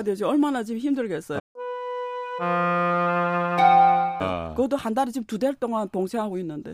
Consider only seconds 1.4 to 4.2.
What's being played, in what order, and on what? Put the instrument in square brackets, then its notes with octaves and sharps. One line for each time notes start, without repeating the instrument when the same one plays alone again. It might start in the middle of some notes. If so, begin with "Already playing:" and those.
[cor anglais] B4
F3
[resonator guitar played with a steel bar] F#5 G5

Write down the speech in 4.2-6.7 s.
어. 그것도 한 달에 지금 두 달 동안 동생하고 있는데.